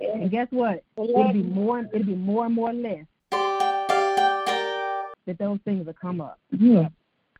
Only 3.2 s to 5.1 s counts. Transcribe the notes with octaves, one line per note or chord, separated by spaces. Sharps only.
G4 D5 C6
G5
G4 D5 F5
G5
G4 A#4 D5 G5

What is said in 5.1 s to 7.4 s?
that those things will come up. Yeah.